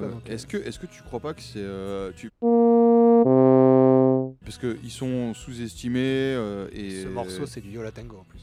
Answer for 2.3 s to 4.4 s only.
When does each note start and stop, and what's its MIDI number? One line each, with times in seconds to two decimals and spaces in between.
2.43 3.23 58
3.25 4.28 48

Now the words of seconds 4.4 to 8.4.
Parce qu'ils sont sous-estimés euh, et. Ce morceau, c'est du Yola Tango en plus.